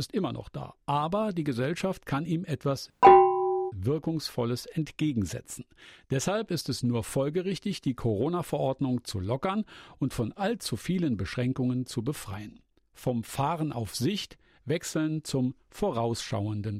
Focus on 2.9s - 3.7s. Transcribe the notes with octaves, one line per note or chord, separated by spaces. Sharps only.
F#4 G5 B5